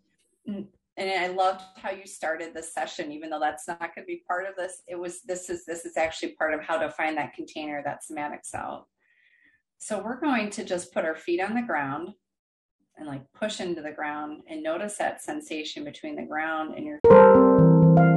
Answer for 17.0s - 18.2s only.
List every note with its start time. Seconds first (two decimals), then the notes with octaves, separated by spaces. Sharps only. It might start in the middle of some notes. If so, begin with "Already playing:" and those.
17.04 A#4
17.10 G3 A4 C5
17.35 C4
17.58 E3
17.82 E3
17.97 F5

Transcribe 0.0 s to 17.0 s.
Mm and I loved how you started this session, even though that's not going to be part of this. It was this is this is actually part of how to find that container, that somatic self. So we're going to just put our feet on the ground and like push into the ground and notice that sensation between the ground and your